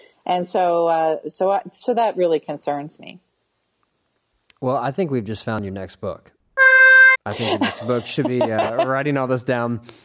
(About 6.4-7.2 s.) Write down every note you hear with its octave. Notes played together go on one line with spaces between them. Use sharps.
C5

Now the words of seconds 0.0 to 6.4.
And so, uh, so, I, so that really concerns me. Well, I think we've just found your next book.